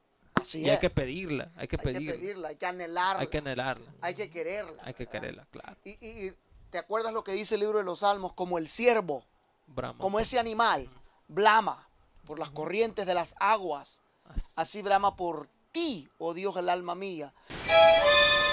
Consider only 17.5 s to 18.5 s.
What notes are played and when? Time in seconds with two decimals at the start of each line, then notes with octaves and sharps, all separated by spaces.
17.67 E5 G#5 B6 D7
18.04 D5 C6 D#6 A6